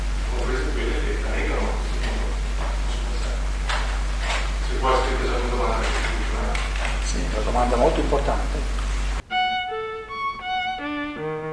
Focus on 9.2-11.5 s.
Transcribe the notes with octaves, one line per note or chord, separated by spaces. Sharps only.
F#5
A4
C#6
F#5
D4
D#3